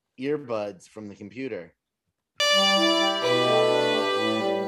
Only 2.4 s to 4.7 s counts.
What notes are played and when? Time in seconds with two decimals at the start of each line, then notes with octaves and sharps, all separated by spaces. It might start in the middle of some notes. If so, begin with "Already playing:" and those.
Already playing: D5
2.54 G3
2.77 E4
3.00 G4
3.22 B2 B4
3.45 A3
3.68 D4
3.91 G4
4.14 A2
4.36 G3